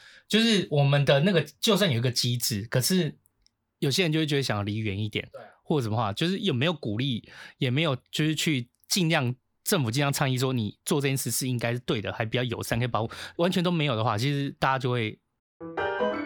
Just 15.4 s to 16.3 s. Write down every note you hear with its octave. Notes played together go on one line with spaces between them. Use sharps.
E3
G4 G#4 A#4 D5 A#5 G6
G#3 B4 A#5 B5
D4 E4 C#7